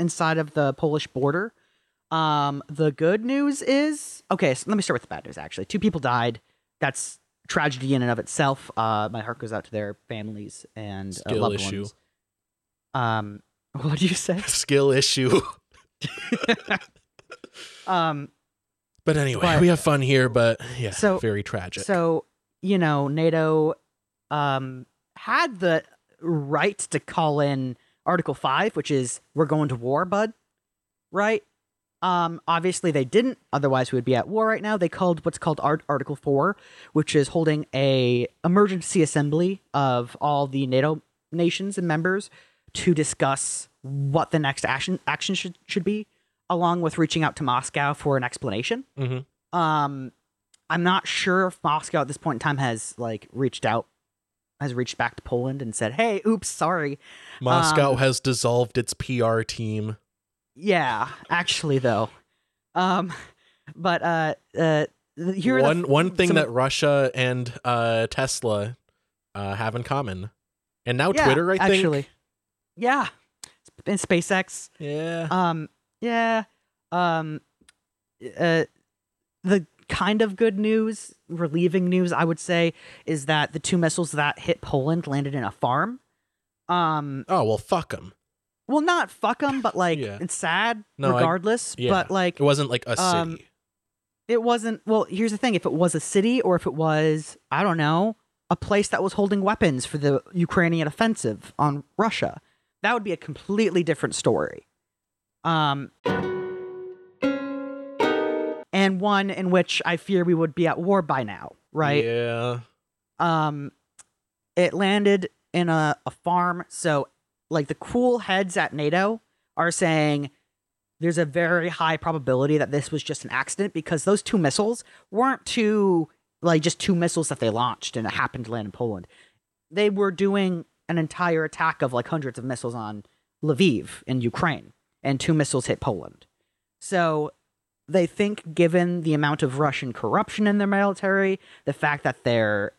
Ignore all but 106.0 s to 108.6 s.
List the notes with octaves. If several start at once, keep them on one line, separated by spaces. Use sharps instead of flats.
D2 G2 F#3 D4 A#4 B4
F#4
C#4 C5
B3 D#4 G4 A4 A#4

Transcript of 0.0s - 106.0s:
inside of the Polish border. Um, the good news is okay. So let me start with the bad news. Actually, two people died. That's tragedy in and of itself. Uh, my heart goes out to their families and uh, loved issue. ones. Um, what do you say? Skill issue. Um, But anyway, But- we have fun here, but yeah, So- very tragic. so you know, NATO um had the right to call in Article Five, which is we're going to war, bud. Right? Um, obviously they didn't. Otherwise, we would be at war right now. They called what's called Art- Article Four, which is holding a emergency assembly of all the NATO nations and members to discuss what the next action action should should be, along with reaching out to Moscow for an explanation. Mhm. Um, I'm not sure if Moscow at this point in time has like reached out, has reached back to Poland and said, "Hey, oops, sorry." Moscow um, has dissolved its PR team. Yeah, actually, though. Um, but uh, uh, here one f- one thing some- that Russia and uh, Tesla uh, have in common, and now yeah, Twitter, I think. actually, yeah, In SpaceX. yeah. Um, yeah. Um, uh, the kind of good news, relieving news, I would say, is that the two missiles that hit Poland landed in a farm. Um, oh well, fuck them. well, not fuck them, but like Yeah. it's sad No, I- regardless. Yeah, But like it wasn't like a city. um, it wasn't. Well, here's the thing: if it was a city, or if it was, I don't know, a place that was holding weapons for the Ukrainian offensive on Russia, that would be a completely different story. Um,